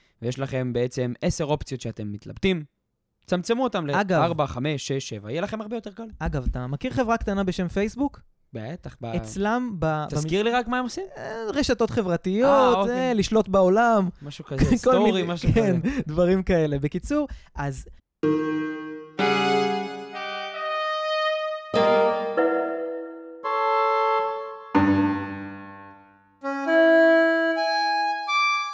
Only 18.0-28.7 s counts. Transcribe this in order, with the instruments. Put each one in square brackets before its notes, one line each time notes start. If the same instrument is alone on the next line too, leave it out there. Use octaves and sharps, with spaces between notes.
[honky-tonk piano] D#3
[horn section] C#3 F#5 [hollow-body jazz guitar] G3 [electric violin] G#4
[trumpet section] G4 D#5 F#5
D#5
[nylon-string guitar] G3 A#3 D#5 [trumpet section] F4
[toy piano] E4 B4 D5 E5 F#5
[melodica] A4 C#5 C6
[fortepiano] G2
[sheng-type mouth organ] C#4
E4
G#5
D6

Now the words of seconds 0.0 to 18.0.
ויש לכם בעצם עשר אופציות שאתם מתלבטים, צמצמו אותם אגב- ל-4, 5, 6, 7, יהיה לכם הרבה יותר קל. אגב, אתה מכיר חברה קטנה בשם פייסבוק? בטח, ב... אצלם ב... תזכיר לי רק מה הם עושים. במ- רשתות חברתיות, אה, אוקיי. אה, לשלוט בעולם, משהו כזה, סטורי, מיני- משהו כן, כזה. דברים כאלה. בקיצור, אז